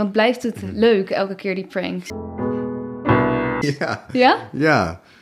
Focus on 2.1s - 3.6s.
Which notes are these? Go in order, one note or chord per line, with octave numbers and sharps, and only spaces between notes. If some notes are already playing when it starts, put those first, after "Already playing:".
Already playing: F1 F2 C3 G#3
B2 G#3 B3
C2 B2 B3 D4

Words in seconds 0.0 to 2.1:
Want blijft het leuk, elke keer die pranks?